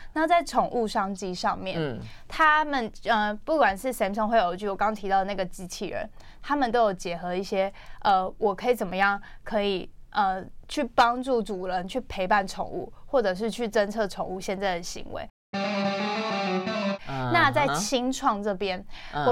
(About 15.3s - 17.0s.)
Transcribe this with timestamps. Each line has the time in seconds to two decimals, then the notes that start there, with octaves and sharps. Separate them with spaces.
15.54 G3
15.64 G#3
15.75 G3
15.85 G3
16.00 G#3
16.15 A3
16.31 G3
16.46 F#3
16.67 A3
16.75 G#3
16.82 G3